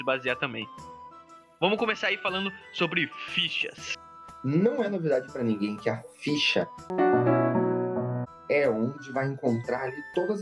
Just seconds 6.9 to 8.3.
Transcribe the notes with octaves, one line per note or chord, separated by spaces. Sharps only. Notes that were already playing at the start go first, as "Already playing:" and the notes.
Already playing: F#3
D4 F#4
B2
C#4 E4
F#3
B2